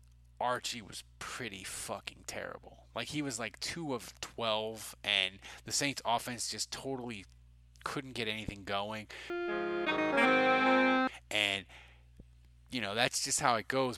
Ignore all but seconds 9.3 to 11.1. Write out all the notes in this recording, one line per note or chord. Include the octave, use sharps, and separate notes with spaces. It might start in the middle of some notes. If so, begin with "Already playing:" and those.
Already playing: F4
G#2 F3 G#3
G#2 D#3 F#3 D#4
D#4
C#4
A#3
G#2 D#3 F#3 C4
A#2 G#3